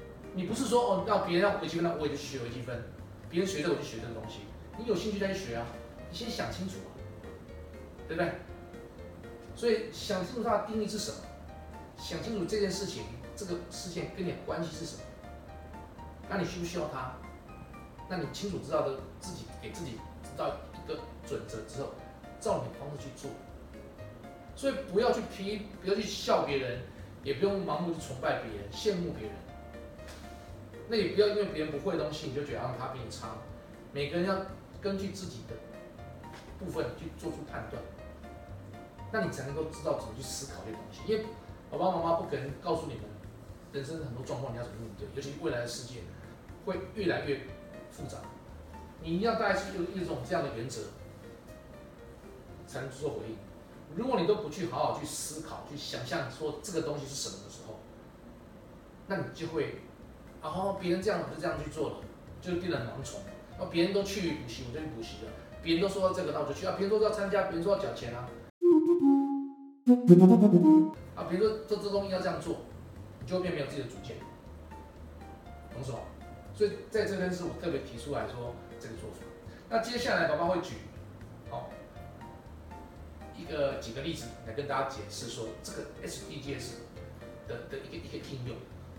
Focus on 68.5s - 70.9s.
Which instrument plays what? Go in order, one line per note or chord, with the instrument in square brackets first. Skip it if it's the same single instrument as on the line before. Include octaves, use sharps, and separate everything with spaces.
[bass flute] F4
D#4
F4
C#4
B3
F3
F#3
A#3
G#3
F3
D#4